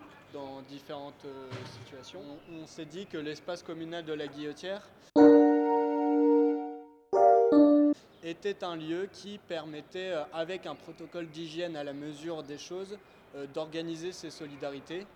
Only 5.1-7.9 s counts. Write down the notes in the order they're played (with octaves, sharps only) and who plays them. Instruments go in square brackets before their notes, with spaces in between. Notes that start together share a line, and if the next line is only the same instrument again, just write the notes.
[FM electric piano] D4 A#4 F#5 A#5
G4 A#4 D5 F5
D4 D5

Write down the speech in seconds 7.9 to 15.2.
était un lieu qui permettait, avec un protocole d'hygiène à la mesure des choses, d'organiser ces solidarités.